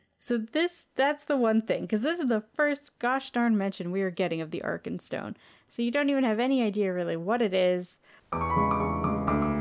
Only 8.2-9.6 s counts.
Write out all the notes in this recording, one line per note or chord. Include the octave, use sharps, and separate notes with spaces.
E2 D6
C#6
B5
C#3 G#3 C#6
D6
E2 C#6
C#3 G#3 D6
D2 D6
D6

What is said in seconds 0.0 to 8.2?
So this that's the one thing because this is the first gosh darn mention we are getting of the Arkenstone. So you don't even have any idea really what it is